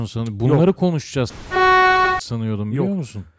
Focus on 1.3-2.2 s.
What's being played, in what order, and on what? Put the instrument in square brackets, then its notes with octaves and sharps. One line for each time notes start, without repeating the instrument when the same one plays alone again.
[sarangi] F#4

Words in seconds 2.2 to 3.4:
sanıyordum biliyor Yok. musun?